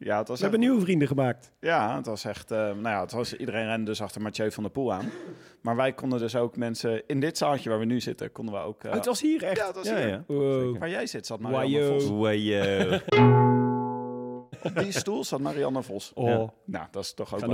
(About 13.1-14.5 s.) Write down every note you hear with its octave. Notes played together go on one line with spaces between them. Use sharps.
B2 G#4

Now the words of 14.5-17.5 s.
Op die stoel zat Marianne Vos. Oh, Ja. Nou, dat is toch ik ook ga wat.